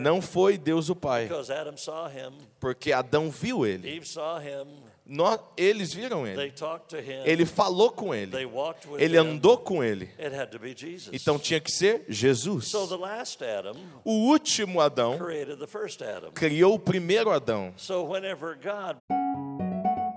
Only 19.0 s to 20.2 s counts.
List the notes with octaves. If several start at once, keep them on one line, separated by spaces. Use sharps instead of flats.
C#4 F#5
C#3
F#3 D#5
E5
A3 F#5
F#5